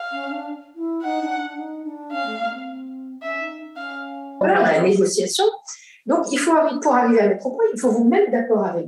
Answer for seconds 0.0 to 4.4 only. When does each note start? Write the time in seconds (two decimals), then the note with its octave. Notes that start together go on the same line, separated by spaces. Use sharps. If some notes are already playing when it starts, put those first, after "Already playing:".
Already playing: F5
0.12 C#4
0.30 D4
0.76 E4
1.03 D#4 F#5
1.22 D4
1.40 D4
1.57 D#4
1.85 D4
2.12 C#4 F5
2.26 A3
2.40 A#3
2.53 C4
3.22 C#4 E5
3.40 D#4
3.76 C#4 F5